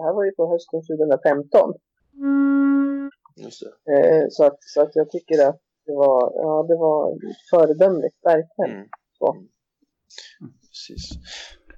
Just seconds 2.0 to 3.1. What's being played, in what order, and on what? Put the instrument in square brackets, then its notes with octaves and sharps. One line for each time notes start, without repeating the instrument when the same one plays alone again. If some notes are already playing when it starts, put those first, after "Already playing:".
[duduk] C#4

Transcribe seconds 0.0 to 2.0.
Det här var ju på hösten 2015.